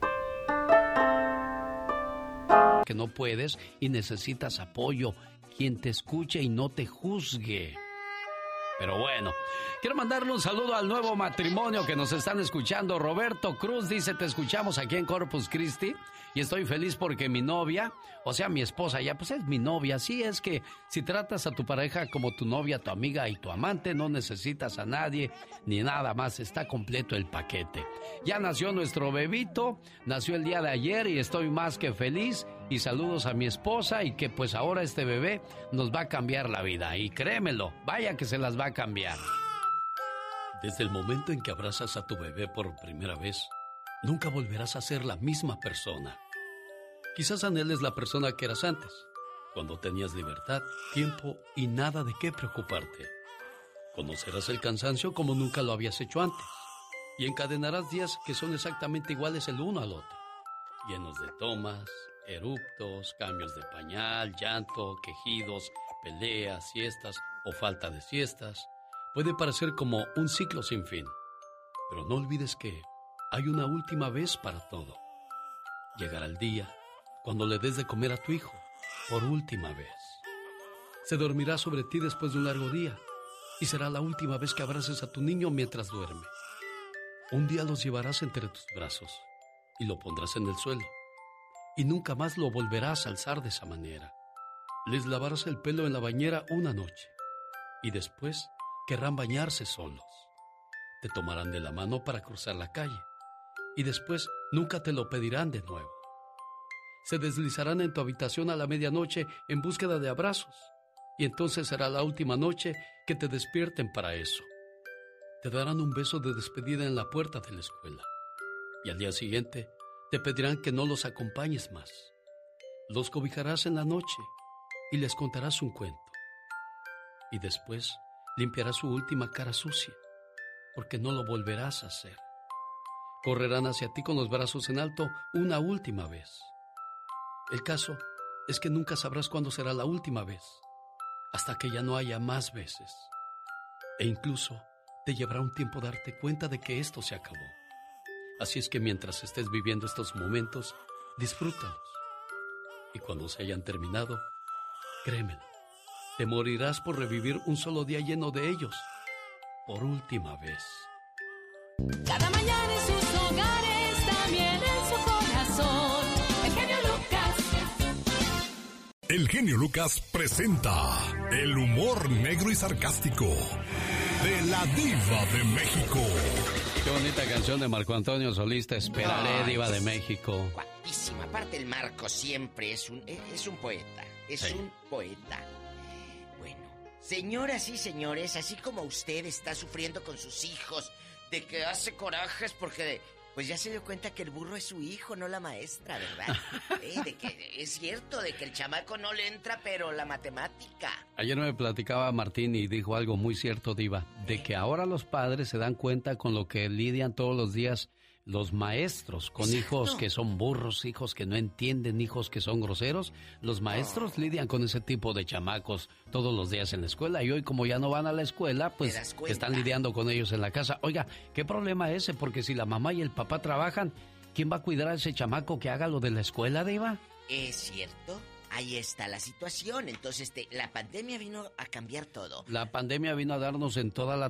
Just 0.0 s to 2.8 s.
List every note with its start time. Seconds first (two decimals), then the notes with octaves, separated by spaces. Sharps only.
0.02 C5 D5
0.48 D4
0.69 A4 E5
0.96 C4 A4
1.89 D5
2.49 F3 G#3 A3 F4